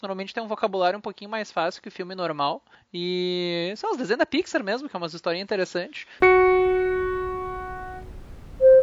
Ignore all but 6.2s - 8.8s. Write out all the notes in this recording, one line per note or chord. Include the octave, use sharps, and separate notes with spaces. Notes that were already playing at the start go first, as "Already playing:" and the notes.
F#4 C#7
C5